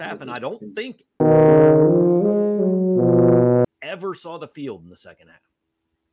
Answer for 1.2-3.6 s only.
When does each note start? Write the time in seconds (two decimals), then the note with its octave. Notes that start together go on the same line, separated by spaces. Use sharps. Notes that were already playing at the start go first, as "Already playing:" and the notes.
Already playing: B2 D#3
1.47 C#3
1.85 F3
2.22 G#3
2.60 F#3
2.97 B2 F3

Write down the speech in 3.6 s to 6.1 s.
ever saw the field in the second half.